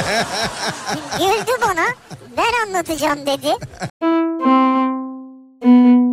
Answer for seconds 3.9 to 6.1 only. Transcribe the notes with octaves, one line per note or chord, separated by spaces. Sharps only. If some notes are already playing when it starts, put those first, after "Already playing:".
E4
C4
B3